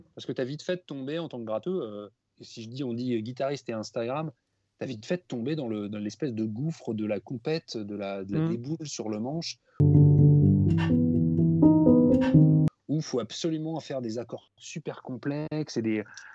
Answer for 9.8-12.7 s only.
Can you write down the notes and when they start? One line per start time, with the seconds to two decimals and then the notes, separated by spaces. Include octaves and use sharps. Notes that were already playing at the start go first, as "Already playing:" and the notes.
Already playing: G2 D3 F#3
9.94 D3
10.18 D3
10.42 G2
10.66 E3
10.90 B3
11.14 E3
11.38 E3
11.62 D#4
11.86 B3
12.09 C4
12.34 D#3